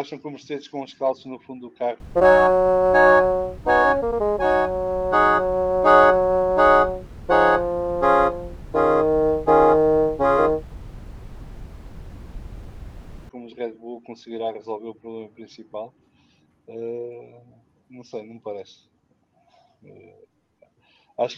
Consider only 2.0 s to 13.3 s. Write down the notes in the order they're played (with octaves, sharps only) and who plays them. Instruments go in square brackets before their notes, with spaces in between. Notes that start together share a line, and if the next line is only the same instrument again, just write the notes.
[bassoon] F3
[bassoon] F#3 [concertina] D#4 F#4 C#5 G#5
[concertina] D#4 F#4 C#5 G#5
[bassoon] B3 [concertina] D#4 F#4 C#5 G#5
[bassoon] C#4
A#3
A#3
G#3
[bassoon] F#3 [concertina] D#4 F#4 C#5 G#5
[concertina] D#4 G#4 C#5 F#5
D#4 G#4 C#5 F#5
D#4 G#4 C#5 F#5
[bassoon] F3 [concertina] D#4 G#4 C#5 F#5
[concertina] C#4 F4 G#4
[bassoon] D#3 [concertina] C#4 F4 G#4
[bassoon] D#3 [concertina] C#4 F4 G#4
[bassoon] C#3 [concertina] C#4 F4 G#4
[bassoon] D#3